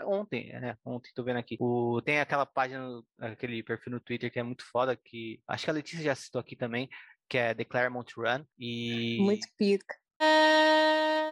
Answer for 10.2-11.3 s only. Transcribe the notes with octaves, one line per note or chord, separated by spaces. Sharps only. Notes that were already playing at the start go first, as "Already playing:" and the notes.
Already playing: D#4